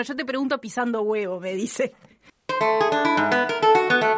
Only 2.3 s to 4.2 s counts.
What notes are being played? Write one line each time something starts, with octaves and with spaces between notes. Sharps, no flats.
C5
A3
G#4
D4
E4
G#2
B3
A#4
A4
F#4
B3
A3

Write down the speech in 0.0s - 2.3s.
yo te pregunto pisando huevo, me dice.